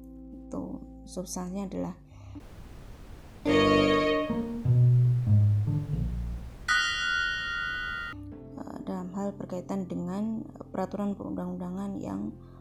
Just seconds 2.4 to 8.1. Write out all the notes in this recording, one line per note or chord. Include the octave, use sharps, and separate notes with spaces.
G1 D4 A#4 C#5 D#5
A#3
B2
G#2
D3
A#1
D#6 F6 F#6 A#6 B6